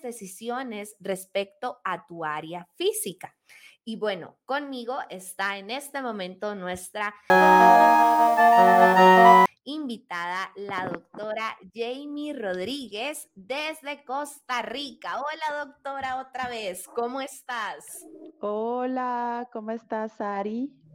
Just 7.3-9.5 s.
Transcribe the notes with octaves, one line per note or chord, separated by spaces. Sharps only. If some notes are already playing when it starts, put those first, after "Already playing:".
Already playing: F#3 G#5
D#4
A#3
D#4
A#3
A#3
A#3 A5
A#5
F#3
A5
F#3
A5
F#3 A#5
A#3
B5